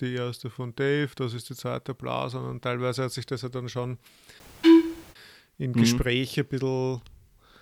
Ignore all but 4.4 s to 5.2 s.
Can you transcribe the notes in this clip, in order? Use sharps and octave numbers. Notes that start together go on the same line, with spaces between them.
E4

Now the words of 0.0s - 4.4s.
die erste von Dave, das ist die zweite Bla, sondern teilweise hat sich das ja dann schon